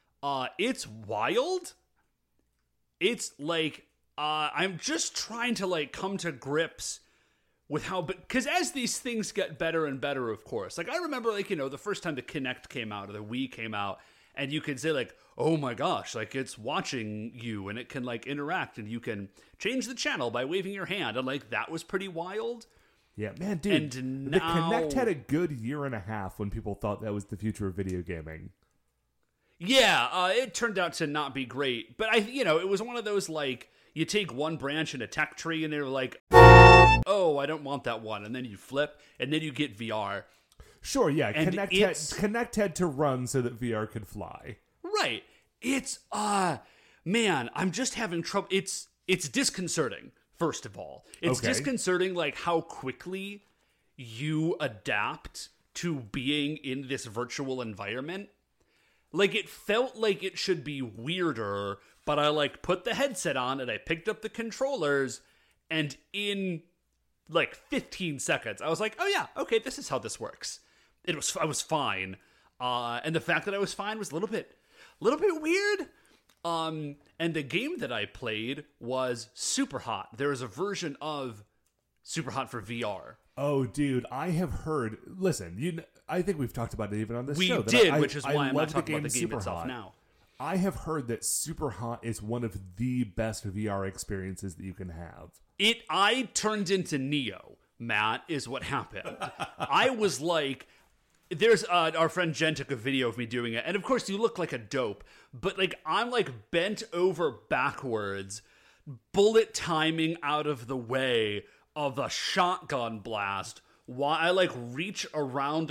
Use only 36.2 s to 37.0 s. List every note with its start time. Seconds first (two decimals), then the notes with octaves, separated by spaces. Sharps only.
36.33 A#1 F3 F#4 A#4 A5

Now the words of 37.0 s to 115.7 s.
oh, I don't want that one, and then you flip, and then you get VR. Sure, yeah, And Kinect had, it's- Kinect had to run so that VR could fly. Right? It's uh, man, I'm just having trouble. It's it's disconcerting. First of all, it's Okay. disconcerting like how quickly you adapt to being in this virtual environment. Like it felt like it should be weirder, but I like put the headset on and I picked up the controllers and in like 15 seconds I was like, "Oh yeah, okay, this is how this works." It was I was fine. Uh and the fact that I was fine was a little bit a little bit weird. Um and the game that I played was Super Hot. There is a version of Super Hot for VR. Oh, dude, I have heard. Listen, you. I think we've talked about it even on this We show. that did, I- which is I why I'm love not talking about the game Super itself Hot. now. I have heard that Super Hot is one of the best VR experiences that you can have. It I turned into Neo, Matt, is what happened. I was like there's uh, our friend Jen took a video of me doing it, and of course you look like a dope, but like I'm like bent over backwards, bullet timing out of the way of a shotgun blast while I like reach around